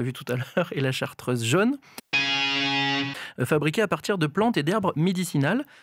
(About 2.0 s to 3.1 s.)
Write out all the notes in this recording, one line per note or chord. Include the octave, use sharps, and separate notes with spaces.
C#3 G#5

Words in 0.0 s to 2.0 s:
a vue tout à l'heure et la chartreuse jaune,